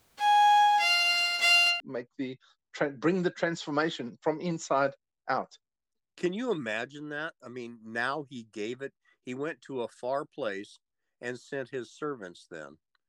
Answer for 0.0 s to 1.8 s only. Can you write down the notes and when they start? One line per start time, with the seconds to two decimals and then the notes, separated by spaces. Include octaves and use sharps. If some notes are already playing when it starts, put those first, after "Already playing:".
0.19 G#5
0.79 F5
1.41 F5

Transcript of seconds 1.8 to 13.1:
make the tra- bring the transformation from inside out. Can you imagine that? I mean now he gave it he went to a far place and sent his servants then.